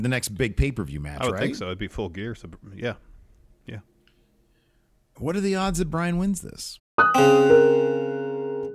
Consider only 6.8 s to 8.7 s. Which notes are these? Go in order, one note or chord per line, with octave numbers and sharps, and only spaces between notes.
D#6 F#6
C#3 C4
A#4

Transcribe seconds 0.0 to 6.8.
The next big pay-per-view match, I would right? think so. It'd be full gear. So yeah. What are the odds that Bryan wins this?